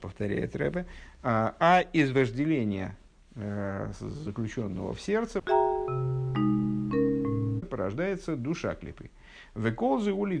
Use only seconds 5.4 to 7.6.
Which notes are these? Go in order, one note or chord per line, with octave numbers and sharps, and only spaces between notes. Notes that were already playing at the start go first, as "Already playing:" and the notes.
F#4 G#4 E5 G5 A#5
C3
G#3 D#4
C#4 A#4
A2